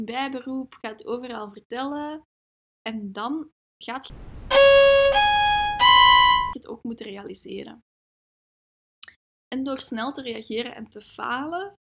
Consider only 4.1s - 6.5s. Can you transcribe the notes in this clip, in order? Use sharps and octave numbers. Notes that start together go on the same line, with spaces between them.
C#5
G#5
B5 C6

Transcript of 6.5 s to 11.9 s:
je het ook moeten realiseren. En door snel te reageren en te falen,